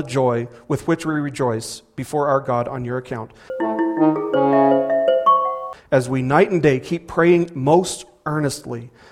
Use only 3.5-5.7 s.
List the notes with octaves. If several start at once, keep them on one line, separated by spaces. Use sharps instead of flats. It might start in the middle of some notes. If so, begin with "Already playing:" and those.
Already playing: C5
A2 A3 E4
E4
D#3 D#4 E4
G#4
C#3 C#4 C5
E5
C5
E5
C5
C#6
F#5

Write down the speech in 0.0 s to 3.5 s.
joy with which we rejoice before our God on your account,